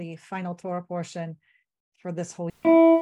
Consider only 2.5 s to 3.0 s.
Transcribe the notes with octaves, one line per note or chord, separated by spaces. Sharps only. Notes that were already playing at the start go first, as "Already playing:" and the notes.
E4